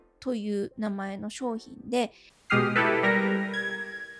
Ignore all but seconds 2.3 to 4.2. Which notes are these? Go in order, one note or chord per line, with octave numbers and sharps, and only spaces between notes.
B2 G#3 G4 D#6 F6 C7
E4 G4 A4 B4
G3 A#4 A#6
G#6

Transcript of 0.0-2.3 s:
という名前の商品で、